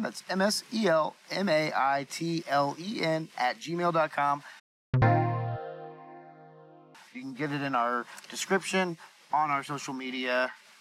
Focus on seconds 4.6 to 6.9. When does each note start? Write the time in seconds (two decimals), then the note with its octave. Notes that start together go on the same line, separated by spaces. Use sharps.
4.94 C3
5.02 A#2 D#3 C4 F4